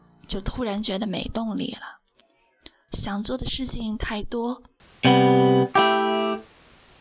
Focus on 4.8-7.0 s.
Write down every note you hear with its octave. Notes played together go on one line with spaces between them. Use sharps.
C3 G3 B3
A3 E4 G4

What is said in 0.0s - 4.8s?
就突然觉得没动力了。想做的事情太多，